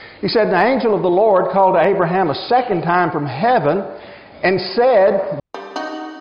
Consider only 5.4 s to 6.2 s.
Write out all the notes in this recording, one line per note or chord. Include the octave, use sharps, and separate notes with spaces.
G3
D#4 F#4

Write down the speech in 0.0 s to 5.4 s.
He said, The angel of the Lord called to Abraham a second time from heaven and said,